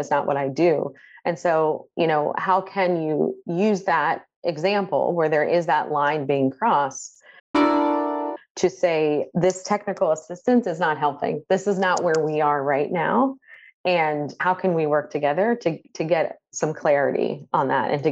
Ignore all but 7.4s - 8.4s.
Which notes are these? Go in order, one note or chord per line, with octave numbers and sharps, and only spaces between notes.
D4 E4 F#4 A4 A#4 D5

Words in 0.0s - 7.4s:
It's not what i do. And so you know how can you use that example where there is that line being crossed